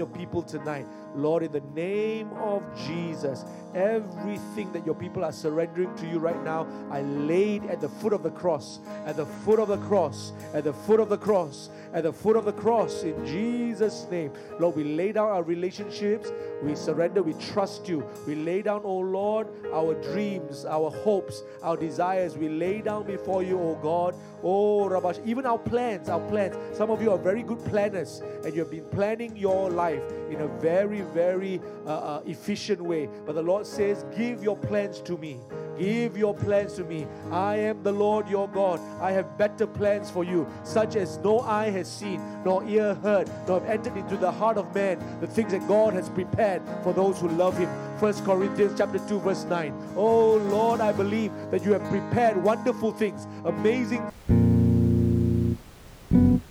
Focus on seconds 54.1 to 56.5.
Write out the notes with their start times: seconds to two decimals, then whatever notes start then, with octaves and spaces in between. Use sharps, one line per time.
54.29 F2 A#2
56.11 F1 F#2 B3